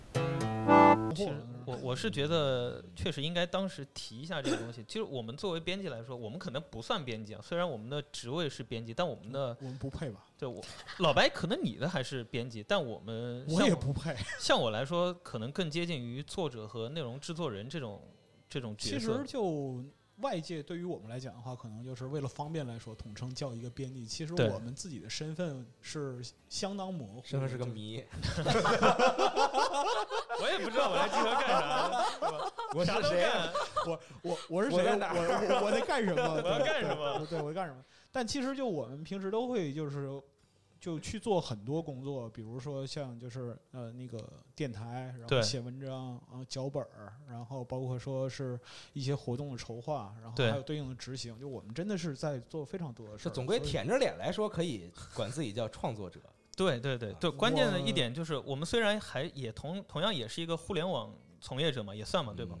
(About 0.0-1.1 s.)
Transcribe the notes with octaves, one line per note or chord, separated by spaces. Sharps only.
C#3 E3
A2
E3 G3 D4